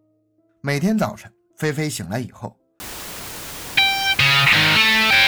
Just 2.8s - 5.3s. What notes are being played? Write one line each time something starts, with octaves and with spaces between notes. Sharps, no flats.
G5
C#3
G#2 D#3
A3
C#5 G5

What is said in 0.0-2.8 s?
每天早晨，菲菲醒来以后，